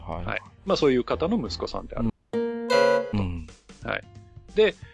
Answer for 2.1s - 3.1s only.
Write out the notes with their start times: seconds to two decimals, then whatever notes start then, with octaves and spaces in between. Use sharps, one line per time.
2.33 A#3
2.70 C#3 B4 C5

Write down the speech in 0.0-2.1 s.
はい。はい。はいまあそういう方の息子さんであると。